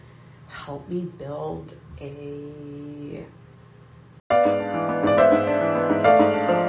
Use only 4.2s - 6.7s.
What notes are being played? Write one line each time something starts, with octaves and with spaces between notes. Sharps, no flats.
B3 D5 F5
G#2
D4
E3
B3
G#2 D5
B3 C5 E5
G#2
D4
E3
B3
G#2
A3 D5 F5
G#2
D4
F3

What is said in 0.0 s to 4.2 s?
help me build a